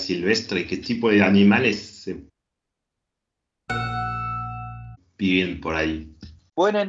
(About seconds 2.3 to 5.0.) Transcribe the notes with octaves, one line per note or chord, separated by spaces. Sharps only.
A#1 F#5 E6